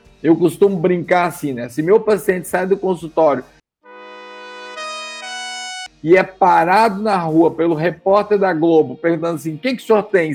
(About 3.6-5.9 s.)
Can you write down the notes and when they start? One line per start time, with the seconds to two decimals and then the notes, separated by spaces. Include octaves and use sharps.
3.84 G#3 D#4 F#4 B4
4.75 A#3 E4 D#5
5.21 F#5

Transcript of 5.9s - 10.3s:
e é parado na rua pelo repórter da Globo perguntando assim: o que, que o senhor tem?